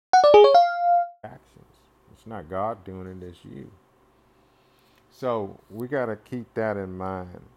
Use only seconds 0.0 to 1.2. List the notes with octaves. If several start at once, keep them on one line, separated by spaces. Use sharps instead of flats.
F#5
D5
G#4
C#5
F5